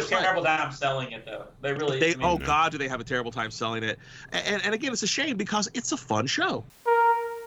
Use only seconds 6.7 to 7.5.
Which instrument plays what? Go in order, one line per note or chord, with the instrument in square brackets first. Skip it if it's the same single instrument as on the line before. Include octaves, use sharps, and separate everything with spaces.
[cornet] A#4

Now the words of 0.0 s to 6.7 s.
terrible time selling it though. They really they I mean, oh god do they have a terrible time selling it. And, and again it's a shame because it's a fun show.